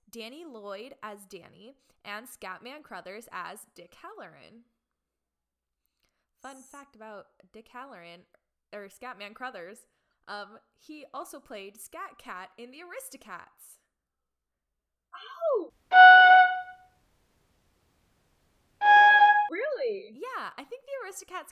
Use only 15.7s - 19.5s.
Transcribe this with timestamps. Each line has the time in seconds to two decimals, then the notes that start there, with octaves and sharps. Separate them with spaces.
15.94 F#5
18.84 G#5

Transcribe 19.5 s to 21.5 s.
really? Yeah, I think the Aristocats